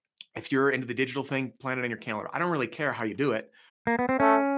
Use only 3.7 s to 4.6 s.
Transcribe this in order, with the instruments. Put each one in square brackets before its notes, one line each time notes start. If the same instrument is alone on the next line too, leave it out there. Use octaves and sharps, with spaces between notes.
[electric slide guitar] A#3
B3
C4
[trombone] A3 [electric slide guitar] C#4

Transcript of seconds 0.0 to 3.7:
if you're into the digital thing, plan it on your calendar. I don't really care how you do it.